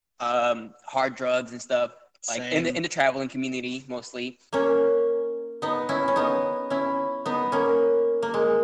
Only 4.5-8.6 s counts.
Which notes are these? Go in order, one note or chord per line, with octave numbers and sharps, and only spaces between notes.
A#3 C#4
B3 D#4
C#4 E4
C#4
B3 D#4
C#4 E4
B3 D#4
A#3 C#4
A#3
G#3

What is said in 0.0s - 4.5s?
um, hard drugs and stuff, like in the in the traveling community mostly.